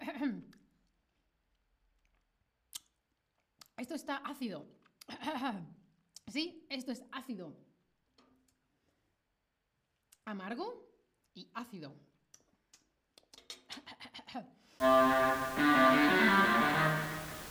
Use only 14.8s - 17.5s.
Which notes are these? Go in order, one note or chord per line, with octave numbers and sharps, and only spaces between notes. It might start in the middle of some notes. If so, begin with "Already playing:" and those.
Already playing: C3
D3
C3
D3
F#3
A3
G3
A#2
D3
D#3